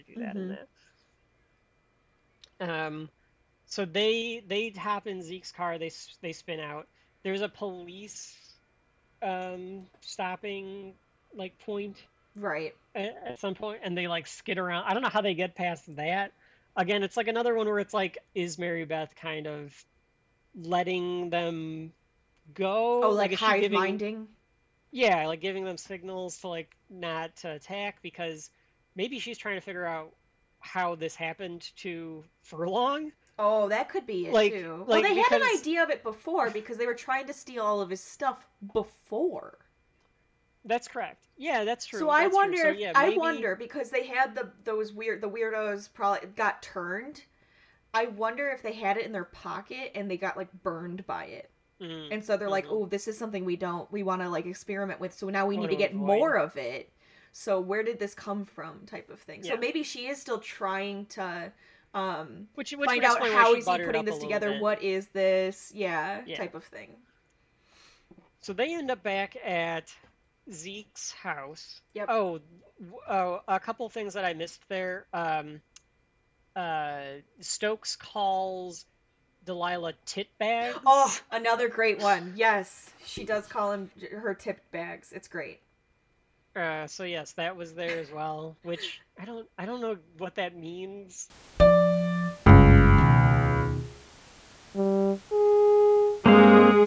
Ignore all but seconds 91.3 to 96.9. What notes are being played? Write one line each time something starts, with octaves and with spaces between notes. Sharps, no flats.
F3 D5
F#1 C#2 G2
D#2 B2
G3
G#4
G2 G#3 A#3 C4 G#4 F5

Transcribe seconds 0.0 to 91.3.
do that in Mhm. that. Um, so they they hop in Zeke's car. They they spin out. There's a police um, stopping like point right. at, at some point, and they like skid around. I don't know how they get past that. Again, it's like another one where it's like, is Mary Beth kind of letting them go? Oh, like, she hive giving- minding. yeah, like giving them signals to like not to attack because maybe she's trying to figure out how this happened to Furlong. Oh, that could be it Like- too. like, well, they had an idea of it before because they were trying to steal all of his stuff before. That's correct. Yeah, that's true. So I That's true. wonder. So, yeah, I wonder because they had the those weird the weirdos probably got turned. I wonder if they had it in their pocket and they got like burned by it, Mm, and so they're like, Mhm. "Oh, this is something we don't we want to like experiment with. So now we need Wanna get more of it. So where did this come from? Type of thing. So maybe she is still trying to um which, which find out how is he putting this together. bit. What is this? Yeah, Yeah. type of thing. So they end up back at Zeke's house. Yep. Oh, oh, a couple things that I missed there. Um, uh, Stokes calls Delilah titbag. Oh, another great one. Yes, she does call him her tipped bags. It's great. Uh, so yes, that was there as well. Which I don't, I don't know what that means.